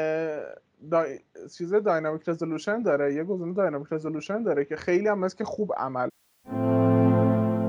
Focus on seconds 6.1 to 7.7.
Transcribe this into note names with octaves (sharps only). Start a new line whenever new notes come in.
A2 F3 A3 C4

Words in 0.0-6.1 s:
دا... چیز dynamic resolution داره یه گزینه dynamic resolution داره که خیلی هم که خوب عمل